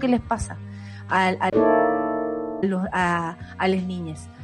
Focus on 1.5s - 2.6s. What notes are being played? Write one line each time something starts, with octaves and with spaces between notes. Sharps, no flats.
A#3 D#4 E4 A4 C#5 D5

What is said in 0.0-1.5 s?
que les pasa a, a